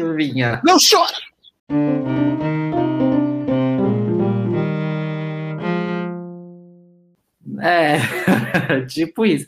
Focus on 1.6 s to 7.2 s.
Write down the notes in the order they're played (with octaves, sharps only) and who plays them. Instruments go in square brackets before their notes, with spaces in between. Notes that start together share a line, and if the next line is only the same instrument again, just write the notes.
[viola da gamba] D3 [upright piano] D4
[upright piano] C4
[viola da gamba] C3 [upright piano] D#4
[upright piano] D4
D#4
[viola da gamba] D#3 [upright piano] D#4
[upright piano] F4
[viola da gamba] C3 [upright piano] D#4
[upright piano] C4
D4
[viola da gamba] C3 [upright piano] C4
[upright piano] G3
[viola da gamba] A#2 [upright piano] G#3
[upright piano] F3
[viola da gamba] A#2 [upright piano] G3
[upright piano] F3
[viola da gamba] D#3 [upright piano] G3
[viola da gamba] F3 [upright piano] G#3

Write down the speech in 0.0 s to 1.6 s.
eu vinha. Não chora!